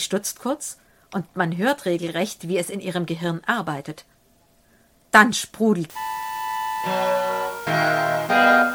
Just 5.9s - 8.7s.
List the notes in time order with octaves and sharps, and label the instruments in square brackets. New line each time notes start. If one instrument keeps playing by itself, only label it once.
[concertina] A5 B5
[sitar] B2 F#3
[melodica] A#4
[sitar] A#2 D#3 G#3 [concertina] E5 F5 G5
[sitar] B2 G3 G#4 [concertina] B3 A#4 [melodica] D#5 F5 G5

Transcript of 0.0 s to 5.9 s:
stutzt kurz, und man hört regelrecht, wie es in ihrem Gehirn arbeitet. Dann sprudelt